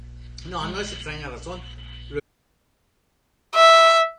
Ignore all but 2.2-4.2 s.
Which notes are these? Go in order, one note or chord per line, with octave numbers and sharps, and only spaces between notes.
E5